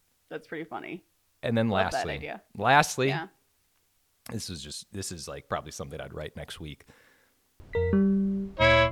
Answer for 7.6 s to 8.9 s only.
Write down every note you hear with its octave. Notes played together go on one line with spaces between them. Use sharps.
F2 A#4 B6
G3
D2 A#2 E4 C#5 C7